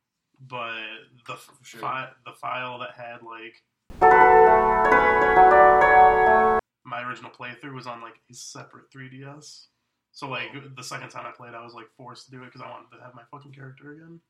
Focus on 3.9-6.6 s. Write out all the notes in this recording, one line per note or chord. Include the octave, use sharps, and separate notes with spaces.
F#3 A4
B4
A4
A3
C#5
C#4 B4
C#5
F#3
D5
F#3 C#5
A3